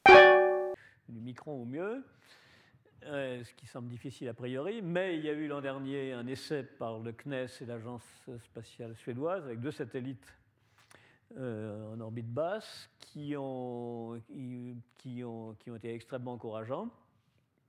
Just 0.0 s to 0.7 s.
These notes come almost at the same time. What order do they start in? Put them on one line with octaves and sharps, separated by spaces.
G5 F#4 G#5 D5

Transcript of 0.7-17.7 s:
du micron ou mieux, euh, ce qui semble difficile a priori. Mais il y a eu l'an dernier un essai par le CNES et l'Agence spatiale suédoise avec deux satellites en orbite basse qui ont, qui, ont, qui ont été extrêmement encourageants.